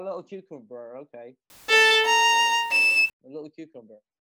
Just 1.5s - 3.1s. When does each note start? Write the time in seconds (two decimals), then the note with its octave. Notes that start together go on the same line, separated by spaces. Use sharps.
1.69 A4 A5
2.06 A#5
2.72 E7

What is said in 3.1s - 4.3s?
a little cucumber."